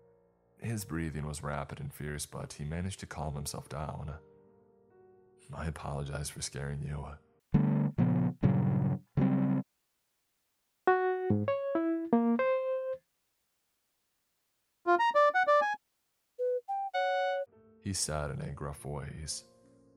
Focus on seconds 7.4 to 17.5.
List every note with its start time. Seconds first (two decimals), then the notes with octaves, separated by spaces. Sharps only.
7.54 D3 G3 A3 B3
7.98 A#2 C#3 F3 B3
8.43 G2 A#2 C#3 F#3
9.17 C#3 F#3 G3 C4
10.87 F#4
11.30 G#2
11.48 C#5
11.75 E4
12.13 A#3
12.39 C5
14.87 F4
14.99 A#5
15.15 D5
15.35 F#5
15.47 D5
15.61 G#5
16.39 B4
16.68 G5
16.94 C#5 F#5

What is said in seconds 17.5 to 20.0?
he said in a gruff voice.